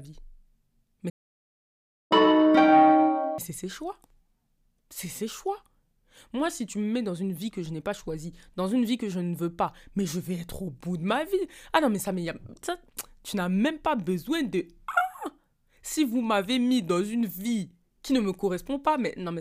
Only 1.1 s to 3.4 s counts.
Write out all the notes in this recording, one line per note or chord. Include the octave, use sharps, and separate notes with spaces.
D#4 F#4 A4 B5
C#4 G5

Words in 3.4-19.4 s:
c'est ses choix. C'est ses choix. Moi, si tu me mets dans une vie que je n'ai pas choisie, dans une vie que je ne veux pas, mais je vais être au bout de ma vie. Ah non, mais ça, mais tu n'as même pas besoin de... Ah si vous m'avez mis dans une vie qui ne me correspond pas, mais non, mais